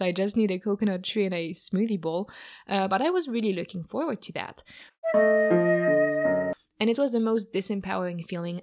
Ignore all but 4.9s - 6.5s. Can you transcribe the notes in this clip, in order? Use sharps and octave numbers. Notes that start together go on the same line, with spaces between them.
E5
A3 D#5
F3
D3
F#2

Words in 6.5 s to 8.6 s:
And it was the most disempowering feeling.